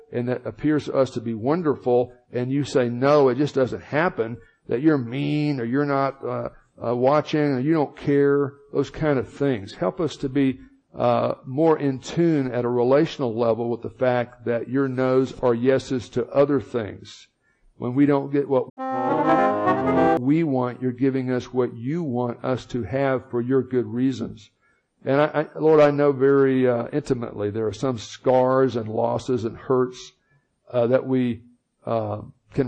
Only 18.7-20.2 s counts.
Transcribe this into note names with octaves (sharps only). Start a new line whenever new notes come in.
C4
B2
D#3 C#4
D4
C4
E4
G#3 F4
G#2
C3 F#4
G4
F2
G#4
E3 G4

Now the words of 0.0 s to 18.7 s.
and that appears to us to be wonderful and you say no, it just doesn't happen, that you're mean or you're not uh, uh, watching you don't care, those kind of things. Help us to be uh, more in tune at a relational level with the fact that your no's are yeses to other things. When we don't get what